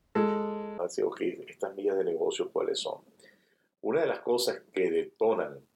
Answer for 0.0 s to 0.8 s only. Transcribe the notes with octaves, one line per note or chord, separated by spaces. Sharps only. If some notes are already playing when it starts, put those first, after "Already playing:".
G#3 A4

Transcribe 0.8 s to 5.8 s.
a decir, ok, estas millas de negocio, ¿cuáles son? Una de las cosas que detonan